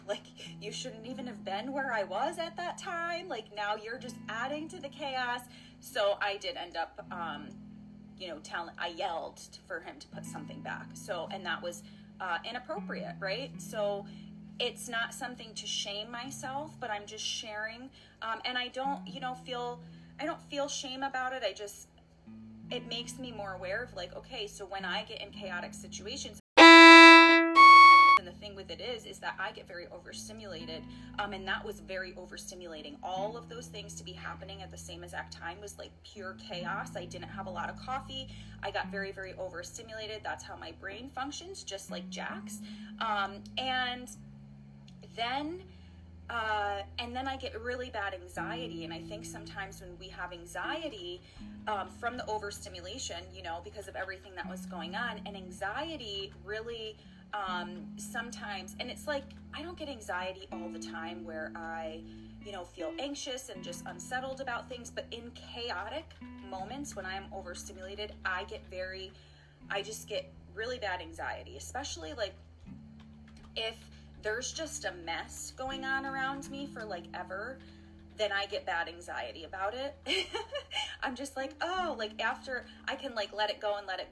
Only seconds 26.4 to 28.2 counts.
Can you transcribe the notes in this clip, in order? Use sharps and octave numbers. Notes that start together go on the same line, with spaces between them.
E4
C#6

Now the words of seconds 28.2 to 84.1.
and the thing with it is is that i get very overstimulated um, and that was very overstimulating. All of those things to be happening at the same exact time was like pure chaos. I didn't have a lot of coffee. I got very very overstimulated. That's how my brain functions just like jack's um, and then uh, and then I get really bad anxiety. And I think sometimes when we have anxiety um, from the overstimulation, you know, because of everything that was going on, and anxiety really um, sometimes, and it's like I don't get anxiety all the time where I, you know, feel anxious and just unsettled about things. But in chaotic moments when I'm overstimulated, I get very, I just get really bad anxiety, especially like if there's just a mess going on around me for like ever, then I get bad anxiety about it. I'm just like, oh, like after I can like let it go and let it